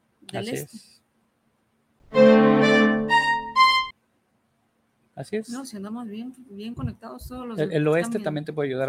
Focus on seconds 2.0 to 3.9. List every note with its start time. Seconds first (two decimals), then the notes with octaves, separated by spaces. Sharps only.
2.15 D3 A3 C4 C5
2.62 D5
3.10 A#5
3.57 C6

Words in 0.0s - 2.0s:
del este.